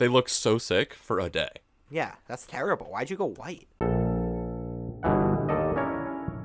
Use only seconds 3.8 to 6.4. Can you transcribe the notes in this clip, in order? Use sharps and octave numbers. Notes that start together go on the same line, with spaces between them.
A#1 A4
G1 B2 E3 F#5
D#2 D#3 A4 D5 D#5
C#4 D4 E4 A#4 C#5